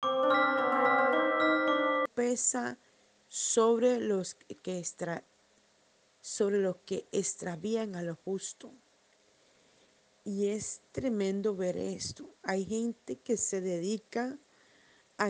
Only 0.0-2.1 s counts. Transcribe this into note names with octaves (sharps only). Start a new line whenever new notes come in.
C4 D6
D4
C4 F6 B6
B3 D6
C4
B3 F6 B6
C4
D#4 D6
D#4 F6 B6
D4 D6